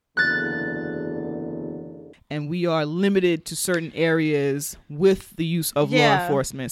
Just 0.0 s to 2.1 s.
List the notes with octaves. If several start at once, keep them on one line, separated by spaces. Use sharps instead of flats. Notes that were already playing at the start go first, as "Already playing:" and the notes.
F#1 E2 D3 F#6 A6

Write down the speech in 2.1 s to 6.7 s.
and we are limited to certain areas with the use of law enforcement.